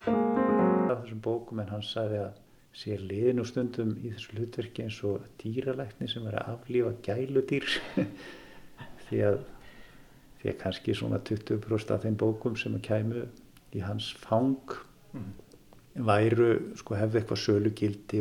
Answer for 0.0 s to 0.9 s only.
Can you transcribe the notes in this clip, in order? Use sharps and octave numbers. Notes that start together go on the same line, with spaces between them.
A#3
G#3
C4
G#3
F#3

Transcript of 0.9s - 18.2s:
af þessum bókum en hann sagði að sér liðin og stundum í þessu hlutverki eins og dýralækni sem er að aflífa gæludýr. Því að því að kannski svona 20% af þeim bókum sem kæmu í hans fang. Væru, sko hefði eitthvað sölugildi